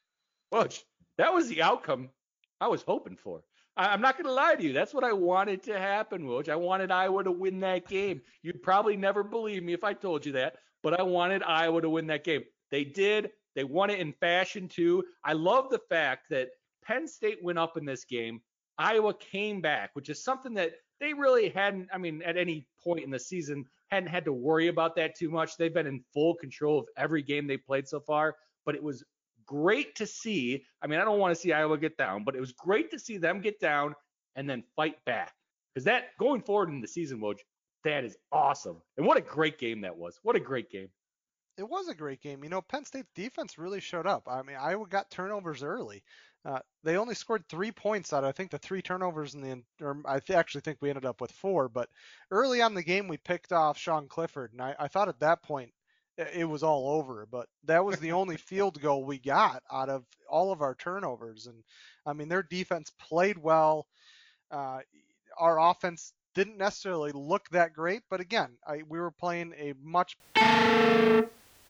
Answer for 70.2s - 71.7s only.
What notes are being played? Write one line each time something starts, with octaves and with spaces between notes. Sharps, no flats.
A#3 A4